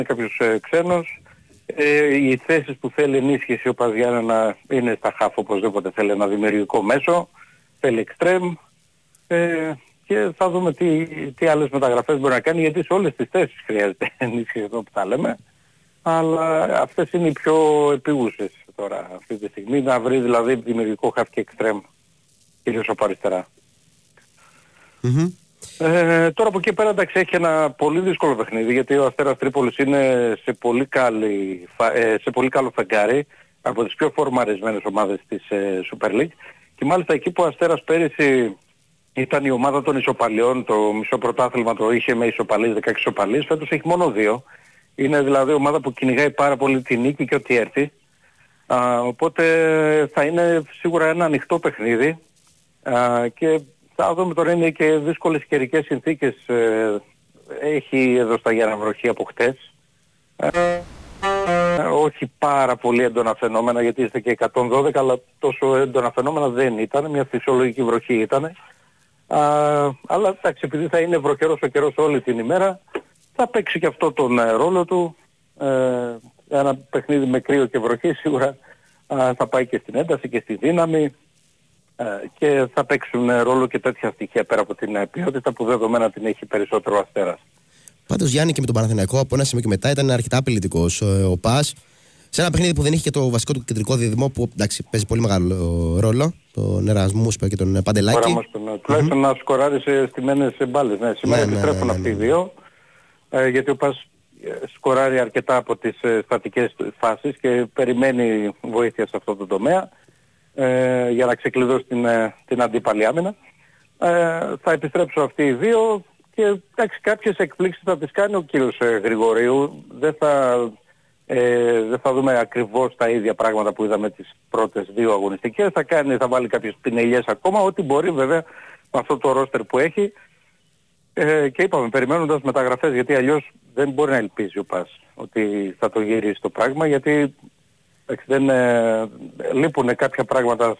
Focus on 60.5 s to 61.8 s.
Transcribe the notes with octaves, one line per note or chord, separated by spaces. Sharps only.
F3
G3
F3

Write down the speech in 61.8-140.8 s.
όχι πάρα πολύ έντονα φαινόμενα γιατί είστε και 112 αλλά τόσο έντονα φαινόμενα δεν ήταν. Μια φυσιολογική βροχή ήταν. Αλλά εντάξει επειδή θα είναι βροχερός ο καιρός όλη την ημέρα θα παίξει και αυτό τον ε, ρόλο του. Ε, ένα παιχνίδι με κρύο και βροχή σίγουρα θα πάει και στην ένταση και στη δύναμη. Ε, και θα παίξουν ρόλο και τέτοια στοιχεία πέρα από την ποιότητα που δεδομένα την έχει περισσότερο αστέρας. Πάντως Γιάννη και με τον Παναθηναϊκό από ένα σημείο και μετά ήταν αρκετά απειλητικός ο Πας. Σε ένα παιχνίδι που δεν είχε και το βασικό του κεντρικό δίδυμο που εντάξει, παίζει πολύ μεγάλο ρόλο, τον Ερασμού και τον Παντελάκη. Όμως, mm-hmm. Τουλάχιστον να σκοράρει σε στιμένες μπάλες. Ναι, σήμερα ναι, επιστρέφουν ναι, ναι, αυτοί οι δύο. Ε, γιατί ο Πας ε, σκοράρει αρκετά από τις ε, στατικές φάσεις και περιμένει βοήθεια σε αυτό το τομέα ε, για να ξεκλειδώσει την, ε, την αντίπαλη άμυνα. Ε, θα επιστρέψω αυτοί οι δύο και εντάξει κάποιες εκπλήξεις θα τις κάνει ο κύριος ε, Γρηγορίου. Δεν θα, ε, δεν θα δούμε ακριβώς τα ίδια πράγματα που είδαμε τις πρώτες δύο αγωνιστικές. Θα, κάνει, θα βάλει κάποιες πινελιές ακόμα, ό,τι μπορεί βέβαια με αυτό το ρόστερ που έχει. Ε, και είπαμε, περιμένοντας μεταγραφές, γιατί αλλιώς δεν μπορεί να ελπίζει ο Πας ότι θα το γυρίσει το πράγμα, γιατί δεν, ε, λείπουν κάποια πράγματα